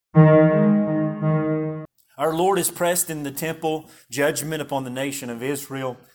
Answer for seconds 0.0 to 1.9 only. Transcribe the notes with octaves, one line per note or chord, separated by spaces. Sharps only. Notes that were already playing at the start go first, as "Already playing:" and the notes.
D#3
G#3
D#3
D#3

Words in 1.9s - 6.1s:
Our Lord is pressed in the temple, judgment upon the nation of Israel.